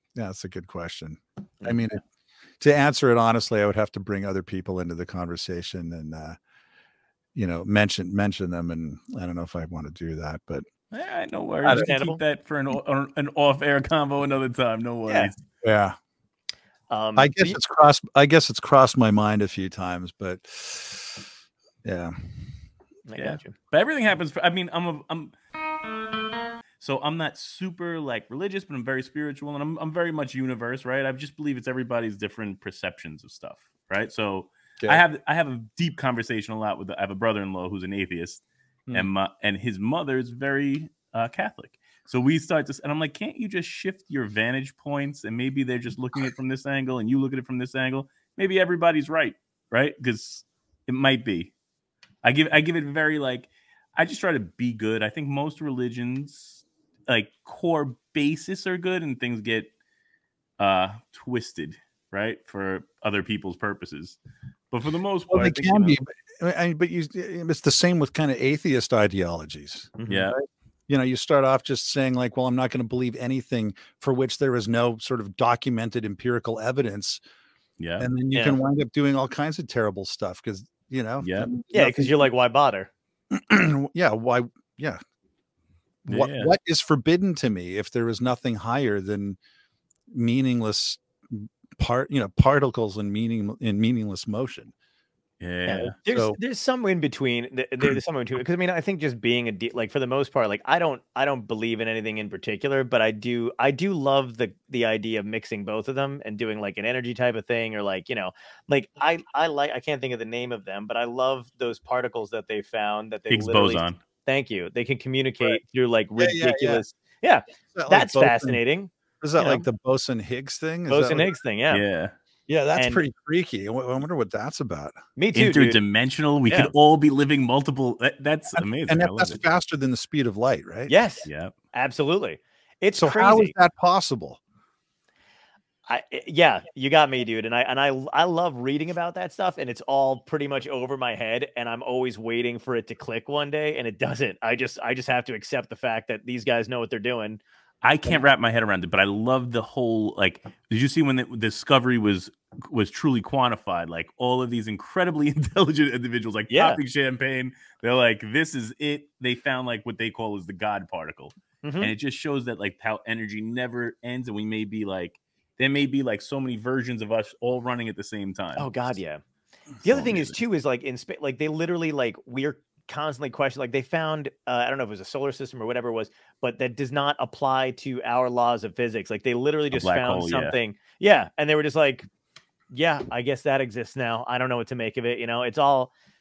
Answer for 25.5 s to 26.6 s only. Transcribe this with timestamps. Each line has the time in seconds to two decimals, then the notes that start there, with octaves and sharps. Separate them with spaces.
25.54 D#4
25.84 A3
26.13 A3
26.33 A#3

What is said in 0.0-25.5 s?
Yeah, that's a good question. I mean, it, to answer it honestly, I would have to bring other people into the conversation and, uh, you know, mention mention them, and I don't know if I want to do that, but Eh, no worries. We can Keep that for an an off air combo another time. No Yeah. worries. yeah, Um, I guess it's crossed. I guess it's crossed my mind a few times, but yeah, I Yeah. got you. but everything happens for, i mean i'm a, i'm